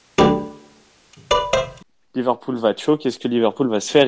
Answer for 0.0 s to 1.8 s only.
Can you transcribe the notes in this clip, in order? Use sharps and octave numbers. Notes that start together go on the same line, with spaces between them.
D2 D3 G3 G4 B4
B4 D5
C5 E5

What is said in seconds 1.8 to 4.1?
Liverpool va choke Est-ce que Liverpool va se faire?